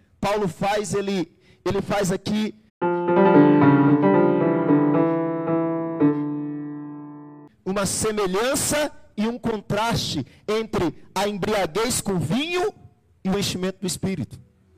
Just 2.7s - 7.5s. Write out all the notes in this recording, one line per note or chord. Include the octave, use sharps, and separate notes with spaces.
F3
F3
G3
F3
D3
C#3
D3
G3
F3
E3
D3
E3
E3
D3